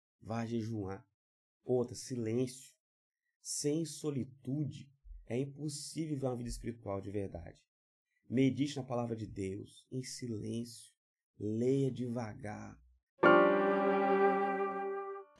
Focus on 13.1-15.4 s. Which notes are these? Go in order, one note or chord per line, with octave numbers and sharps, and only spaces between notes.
F3 G3 C#4 D4 G4 C#6 F6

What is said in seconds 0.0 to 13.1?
Vai jejuar. Outra, silêncio. Sem solitude é impossível viver uma vida espiritual de verdade. Medite na palavra de Deus, em silêncio. Leia devagar.